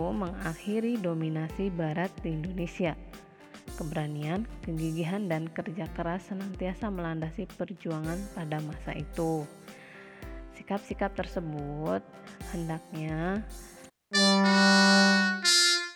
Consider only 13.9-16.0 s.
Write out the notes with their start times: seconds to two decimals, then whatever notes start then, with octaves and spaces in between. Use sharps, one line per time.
14.14 G3 D5
14.45 F#4
15.44 F4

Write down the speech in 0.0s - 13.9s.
mengakhiri dominasi Barat di Indonesia. Keberanian, kegigihan, dan kerja keras senantiasa melandasi perjuangan pada masa itu. Sikap-sikap tersebut hendaknya